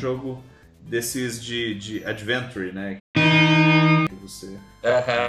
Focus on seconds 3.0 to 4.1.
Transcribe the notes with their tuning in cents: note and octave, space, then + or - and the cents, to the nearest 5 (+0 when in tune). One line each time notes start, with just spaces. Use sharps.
D#3 +45 D#4 -25